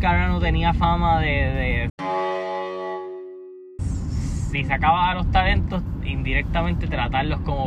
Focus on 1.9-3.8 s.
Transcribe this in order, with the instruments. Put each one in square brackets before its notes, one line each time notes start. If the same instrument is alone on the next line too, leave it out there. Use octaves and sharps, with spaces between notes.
[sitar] F#2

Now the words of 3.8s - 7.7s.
si se acaba a los talentos, indirectamente tratarlos como